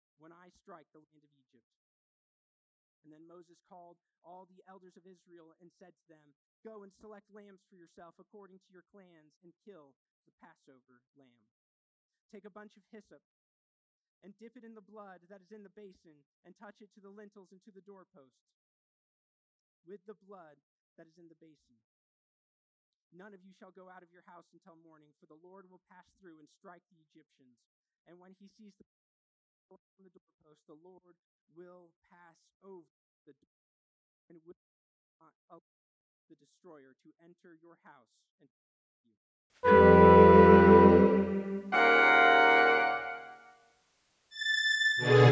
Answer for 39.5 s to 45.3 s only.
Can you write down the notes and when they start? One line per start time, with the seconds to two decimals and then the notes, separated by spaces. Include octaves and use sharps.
39.65 F2 G3 A4 B4
41.73 D#2 A#2 C#3 A#3 F#5
44.30 A6
44.97 B2 D3 G#4